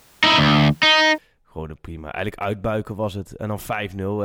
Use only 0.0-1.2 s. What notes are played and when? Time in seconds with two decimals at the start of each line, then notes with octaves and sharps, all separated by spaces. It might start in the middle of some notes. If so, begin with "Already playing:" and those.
0.24 D#4 E4
0.38 D2
0.83 D#4